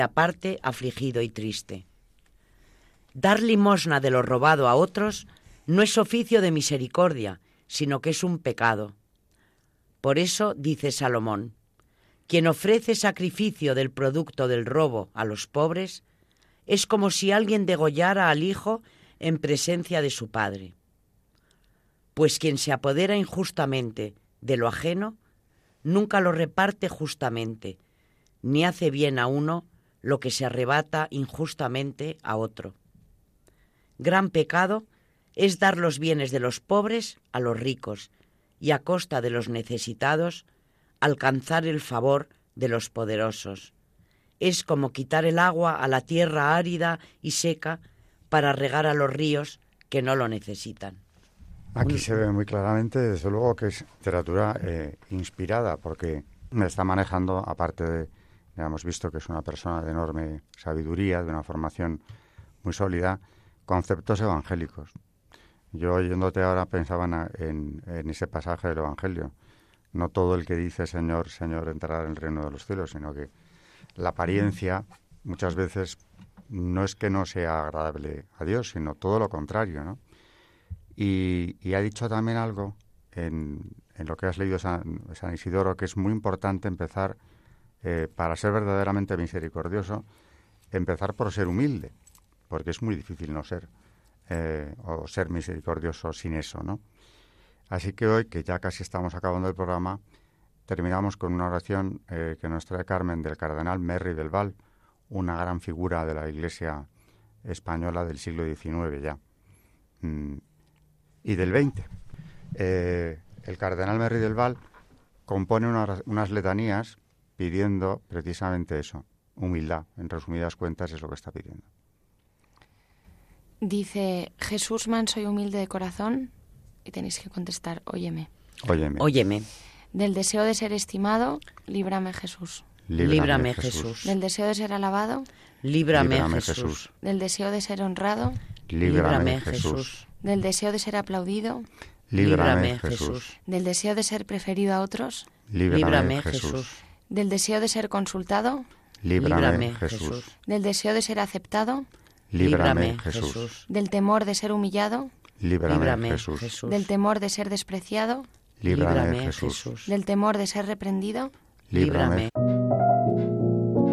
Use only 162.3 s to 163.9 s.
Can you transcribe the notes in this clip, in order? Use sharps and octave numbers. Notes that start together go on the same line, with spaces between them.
B2 G3 B3 D#5
B2 G3 B3 E5
F5
E5
A#2 F3 G#3
A#2 F3 G#3
F3 A#3 C#4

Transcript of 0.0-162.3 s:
aparte afligido y triste. Dar limosna de lo robado a otros no es oficio de misericordia, sino que es un pecado. Por eso dice Salomón, quien ofrece sacrificio del producto del robo a los pobres es como si alguien degollara al hijo en presencia de su padre. Pues quien se apodera injustamente de lo ajeno, nunca lo reparte justamente, ni hace bien a uno lo que se arrebata injustamente a otro. Gran pecado es dar los bienes de los pobres a los ricos y a costa de los necesitados alcanzar el favor de los poderosos. Es como quitar el agua a la tierra árida y seca para regar a los ríos que no lo necesitan. Aquí se ve muy claramente, desde luego, que es literatura eh, inspirada, porque me está manejando, aparte de, ya hemos visto que es una persona de enorme sabiduría, de una formación muy sólida, conceptos evangélicos. Yo oyéndote ahora pensaba en, en, ese pasaje del Evangelio. No todo el que dice Señor, Señor entrará en el reino de los cielos, sino que la apariencia muchas veces no es que no sea agradable a Dios, sino todo lo contrario, ¿no? Y, ha dicho también algo en, lo que has leído San, San, Isidoro, que es muy importante empezar, eh, para ser verdaderamente misericordioso, empezar por ser humilde, porque es muy difícil no ser, eh, o ser misericordioso sin eso, ¿no? Así que hoy, que ya casi estamos acabando el programa, terminamos con una oración eh, que nos trae Carmen del cardenal Merry del Val, una gran figura de la Iglesia española del siglo XIX ya, mm, y del XX. Eh, el cardenal Merry del Val compone unas letanías pidiendo precisamente eso, humildad. En resumidas cuentas es lo que está pidiendo. Dice, Jesús manso y humilde de corazón, y tenéis que contestar, óyeme. Óyeme. Óyeme. Del deseo de ser estimado, líbrame Jesús. Líbrame, Jesús. Del deseo de ser alabado, líbrame, Jesús. Del deseo de ser honrado, líbrame, Jesús. Del deseo de ser aplaudido, líbrame Jesús. Del deseo de ser preferido a otros, líbrame Jesús. Del deseo de ser consultado, líbrame Jesús. Del deseo de ser aceptado, líbrame Jesús. Del temor de ser humillado, líbrame Jesús. Del temor de ser despreciado, líbrame Jesús. Del temor de ser reprendido, Líbrame,